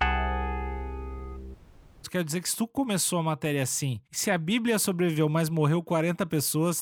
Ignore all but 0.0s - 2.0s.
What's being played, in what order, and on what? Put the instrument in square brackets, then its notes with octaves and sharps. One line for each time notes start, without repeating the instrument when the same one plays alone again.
[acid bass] C2 [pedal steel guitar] G#4 F#5 A5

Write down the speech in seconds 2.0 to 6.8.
quero dizer que se tu começou a matéria assim, se a Bíblia sobreviveu, mas morreu 40 pessoas,